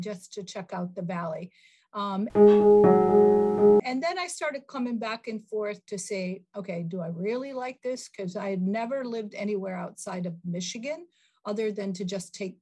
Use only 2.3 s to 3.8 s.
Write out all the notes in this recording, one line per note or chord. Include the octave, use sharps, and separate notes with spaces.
G#3
G#3
F#3
G#3
G#3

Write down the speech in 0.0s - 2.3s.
just to check out the valley. Um,